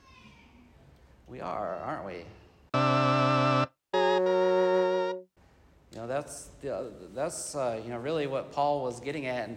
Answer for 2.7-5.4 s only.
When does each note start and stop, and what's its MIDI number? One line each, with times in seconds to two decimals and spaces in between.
2.74 3.64 48
2.74 3.64 62
2.74 3.64 76
3.94 5.18 54
3.94 4.18 68
3.94 4.18 82
4.26 5.11 70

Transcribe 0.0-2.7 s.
We are, aren't we?